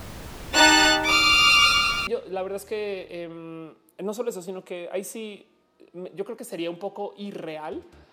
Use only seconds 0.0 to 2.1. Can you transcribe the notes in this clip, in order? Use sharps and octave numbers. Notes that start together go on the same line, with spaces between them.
D#4 G4 A5 F#6 A6
D6 D#6 F6